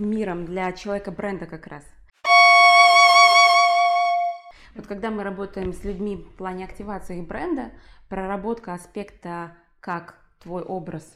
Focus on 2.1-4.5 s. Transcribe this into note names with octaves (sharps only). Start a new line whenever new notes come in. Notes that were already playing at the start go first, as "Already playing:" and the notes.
F5 C#6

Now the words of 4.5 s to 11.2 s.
Вот когда мы работаем с людьми в плане активации бренда, проработка аспекта, как твой образ,